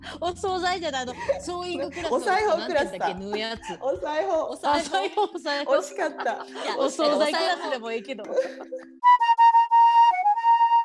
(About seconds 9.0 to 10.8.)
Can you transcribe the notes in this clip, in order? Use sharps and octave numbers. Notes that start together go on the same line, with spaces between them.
B5
A#5
A#5
A#5
A#5
F#5
G#5
A#5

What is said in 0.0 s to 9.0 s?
お惣菜じゃないあの。ソーイングクラスお裁縫クラスだ。縫うやつ。お裁縫おお裁縫お裁縫惜しかった。お惣菜クおラスでもいいけど。